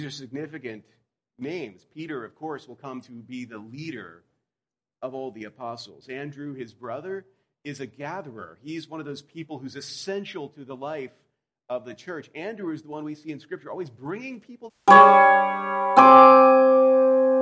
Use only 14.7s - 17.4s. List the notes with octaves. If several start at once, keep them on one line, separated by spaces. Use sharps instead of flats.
G3 C#5
C4 G#5 D6